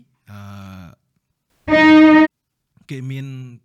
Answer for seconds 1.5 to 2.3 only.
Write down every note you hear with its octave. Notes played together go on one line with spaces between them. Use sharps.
D#4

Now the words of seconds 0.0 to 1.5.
អឺ